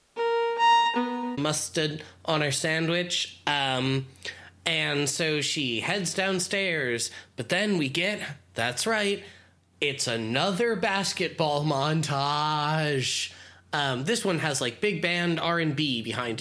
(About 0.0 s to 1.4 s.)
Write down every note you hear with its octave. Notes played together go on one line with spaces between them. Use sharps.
A#4
A#5
B3